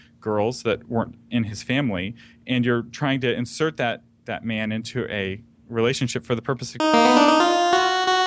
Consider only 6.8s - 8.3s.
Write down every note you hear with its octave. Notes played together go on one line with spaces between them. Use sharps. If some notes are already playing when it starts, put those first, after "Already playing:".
Already playing: D#4
A#3
B3
D4
D#4
F4
F#4
F#4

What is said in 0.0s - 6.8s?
girls that weren't in his family, and you're trying to insert that that man into a relationship for the purpose of